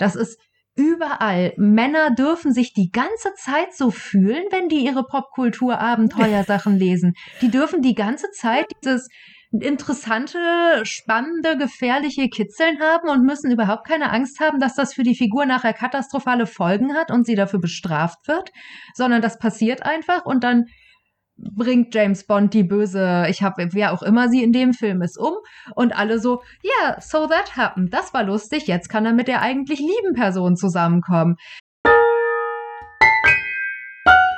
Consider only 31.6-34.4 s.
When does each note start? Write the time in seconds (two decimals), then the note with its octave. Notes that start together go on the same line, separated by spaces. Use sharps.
31.85 A#4 G#5 D#6 A6
33.01 A5 B6 C7
33.24 G6 C#7 D#7
34.06 F#5 F6 F#6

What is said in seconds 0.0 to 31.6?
Das ist überall. Männer dürfen sich die ganze Zeit so fühlen, wenn die ihre Popkultur-Abenteuersachen lesen. Die dürfen die ganze Zeit dieses interessante, spannende, gefährliche Kitzeln haben und müssen überhaupt keine Angst haben, dass das für die Figur nachher katastrophale Folgen hat und sie dafür bestraft wird, sondern das passiert einfach und dann bringt James Bond die böse, ich habe wer auch immer sie in dem Film ist um und alle so, yeah, so that happened. Das war lustig, jetzt kann er mit der eigentlich lieben Person zusammenkommen.